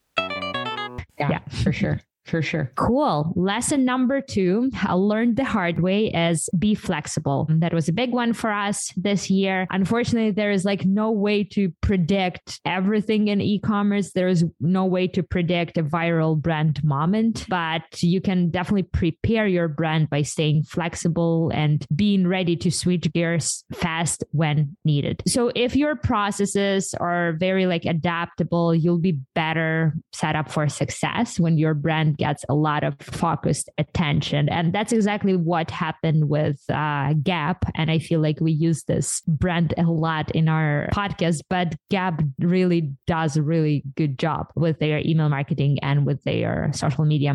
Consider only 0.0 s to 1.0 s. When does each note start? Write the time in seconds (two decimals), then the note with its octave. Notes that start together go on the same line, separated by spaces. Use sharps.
0.18 F#2 E5
0.30 D5
0.36 F#2
0.42 D5
0.54 B2 C#5
0.66 A4
0.71 B2
0.77 G#4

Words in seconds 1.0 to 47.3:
Yeah, yeah. for sure. For sure. Cool. Lesson number two, I learned the hard way is be flexible. That was a big one for us this year. Unfortunately, there is like no way to predict everything in e-commerce. There is no way to predict a viral brand moment, but you can definitely prepare your brand by staying flexible and being ready to switch gears fast when needed. So if your processes are very like adaptable, you'll be better set up for success when your brand gets a lot of focused attention. And that's exactly what happened with uh, Gap. And I feel like we use this brand a lot in our podcast, but Gap really does a really good job with their email marketing and with their social media